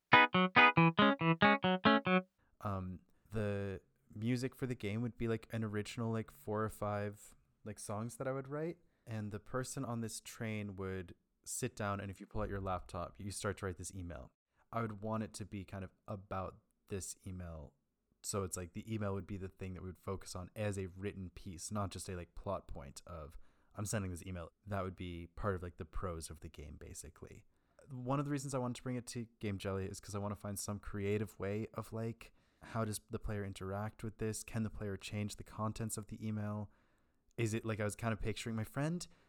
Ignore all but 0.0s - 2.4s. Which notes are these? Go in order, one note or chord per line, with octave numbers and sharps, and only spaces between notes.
B3 D#4 G#4 B4
F#3
B3 D#4 G#4 B4
E3
G#3 C#4
E3
G#3 C#4
F#3
A3 C#4
F#3